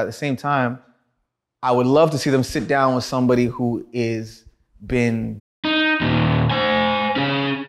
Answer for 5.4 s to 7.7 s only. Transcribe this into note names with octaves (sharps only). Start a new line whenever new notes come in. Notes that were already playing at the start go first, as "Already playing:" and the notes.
D#4
D#2 A#2
C5 G#5
C#4 G#4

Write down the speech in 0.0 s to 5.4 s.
at the same time, I would love to see them sit down with somebody who is been